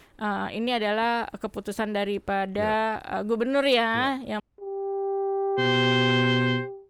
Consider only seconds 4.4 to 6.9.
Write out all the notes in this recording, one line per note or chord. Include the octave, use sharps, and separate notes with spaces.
G4
B2 C5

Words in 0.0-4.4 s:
uh, ini adalah keputusan daripada ya. uh, gubernur ya, ya.